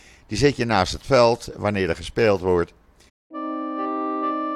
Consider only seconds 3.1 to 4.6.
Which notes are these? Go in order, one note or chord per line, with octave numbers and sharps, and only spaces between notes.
C4 D#4 D5
G4
D5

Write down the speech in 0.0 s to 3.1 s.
Die zet je naast het veld wanneer er gespeeld wordt.